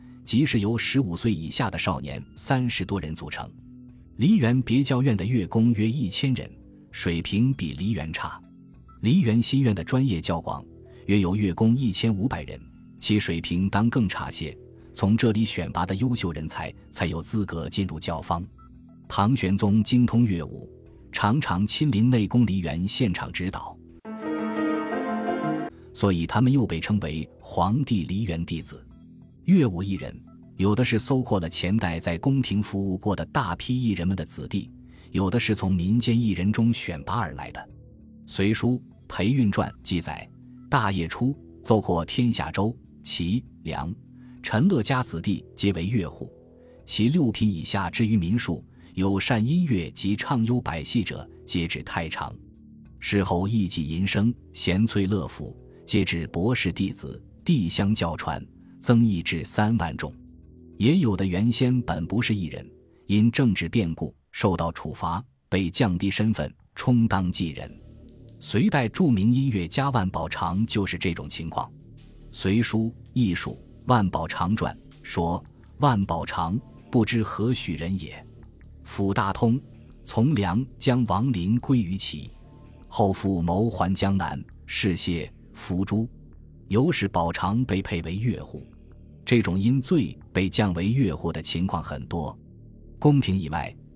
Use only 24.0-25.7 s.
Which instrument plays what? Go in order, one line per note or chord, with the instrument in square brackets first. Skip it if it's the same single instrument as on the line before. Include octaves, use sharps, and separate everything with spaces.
[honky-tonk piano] A3
D#4 A#4
A3
D#4 A#4
A3
C4 F4
A3
C4 F4
D#3